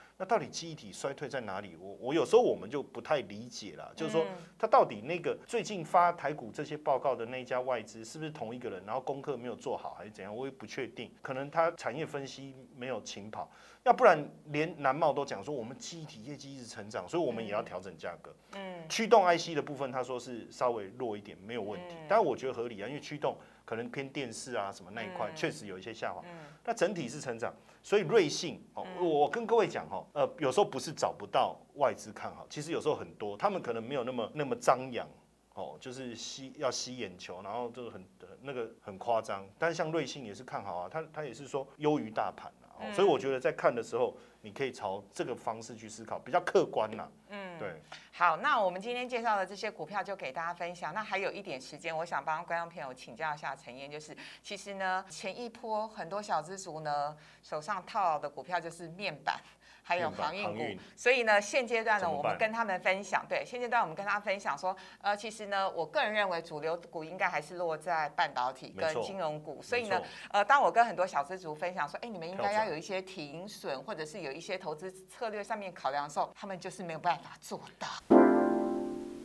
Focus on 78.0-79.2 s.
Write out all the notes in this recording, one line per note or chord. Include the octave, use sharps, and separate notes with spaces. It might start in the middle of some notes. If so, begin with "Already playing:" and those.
A3 C4 D4 E4 F4 G4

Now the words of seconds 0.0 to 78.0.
那到底记忆体衰退在哪里？我我有时候我们就不太理解了，就是说它到底那个最近发台股这些报告的那一家外资是不是同一个人？然后功课没有做好还是怎样？我也不确定，可能他产业分析没有勤跑，要不然连南茂都讲说我们记忆体业绩一直成长，所以我们也要调整价格。嗯，驱动 IC 的部分他说是稍微弱一点，没有问题，但我觉得合理啊，因为驱动 可能偏电视啊什么那一块确实有一些下滑，那整体是成长。所以瑞信哦，我跟各位讲哈，呃，有时候不是找不到外资看好，其实有时候很多，他们可能没有那么那么张扬哦，就是吸要吸眼球，然后就是很那个很夸张。但是像瑞信也是看好啊，他他也是说优于大盘啊，所以我觉得在看的时候，你可以朝这个方式去思考，比较客观呐。嗯，对。好，那我们今天介绍的这些股票就给大家分享。那还有一点时间，我想帮观众朋友请教一下陈燕，就是其实呢，前一波很多小资族呢手上套的股票就是面板。还有航运股，所以呢，现阶段呢，我们跟他们分享，对，现阶段我们跟他分享说，呃，其实呢，我个人认为主流股应该还是落在半导体跟金融股，所以呢，呃，当我跟很多小资族分享说，哎，你们应该要有一些停损，或者是有一些投资策略上面考量的时候，他们就是没有办法做到。